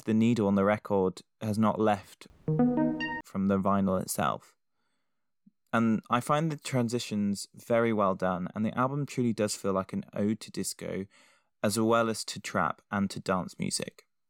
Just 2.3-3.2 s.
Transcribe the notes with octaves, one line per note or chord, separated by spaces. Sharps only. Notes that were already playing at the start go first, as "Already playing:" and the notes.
D#3
B3
D#4
A#5